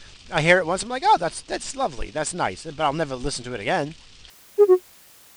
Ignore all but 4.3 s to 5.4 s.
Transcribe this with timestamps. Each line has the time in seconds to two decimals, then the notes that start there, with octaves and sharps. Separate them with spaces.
4.58 G#4
4.68 F#4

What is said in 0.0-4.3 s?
I hear it once, I'm like, oh, that's that's lovely, that's nice, but I'll never listen to it again.